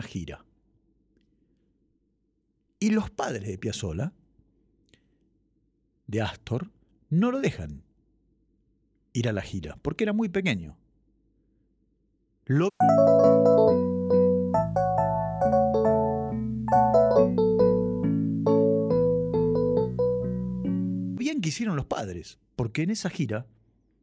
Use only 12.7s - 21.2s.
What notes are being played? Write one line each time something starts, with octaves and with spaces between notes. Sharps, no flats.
A2 E3 A3 C#4 F#5
E5
C#5
B4 E5
C#5
A2 E3 A3 C#4 B4 E5
B4 E5
A4
F#2 F#3 B3 B4
F#2 F#3 B3 B4
B1 A2 E3 E5 A5
C#5 F#5
B1 A2 E3 E5 A5
E2 C#3 A3 C#5 F#5
C#5 F#5
A4 C#5
E2 C#3 A3 E5 A5
C#2 B2 A3
A5
C#2 B2 A3 C#5 F#5
B4 E5
B4
A1 A2 F#3 B3 A4 C#5
A4
A1 A2 F#3 B3 B4
A2 E3 A3 C#4
A2 E3 A3 C#4 A4 C#5
B1 A2 E3 B3 B4
B1 A2 E3 B3 A4
B4
B1 B2 F#3 A4
B4
B1 B2 F#3
A2 F#3 C#4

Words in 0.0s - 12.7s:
gira. Y los padres de Piazzolla, de Astor, no lo dejan ir a la gira, porque era muy pequeño. Lo